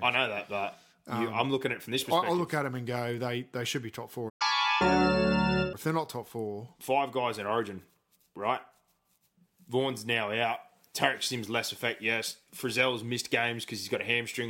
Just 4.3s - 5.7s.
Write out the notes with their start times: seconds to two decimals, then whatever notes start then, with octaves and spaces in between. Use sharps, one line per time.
4.41 G#5 A5 B5 C#6 D6 F6
4.81 D2 F#3 F6 A6 E7